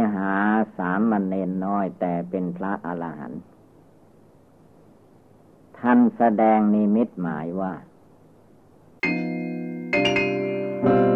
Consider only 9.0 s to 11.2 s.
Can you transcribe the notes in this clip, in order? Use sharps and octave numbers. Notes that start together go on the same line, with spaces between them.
F3 B3 D#4 C7 D#7
C3 G3 D4 F4 C7 D#7
D7 F7
C7 D#7
B2 G3 C4 F4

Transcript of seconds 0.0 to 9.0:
หาสามมันเนนน้อยแต่เป็นพระอรหันต์ท่านแสดงนิมิตหมายว่า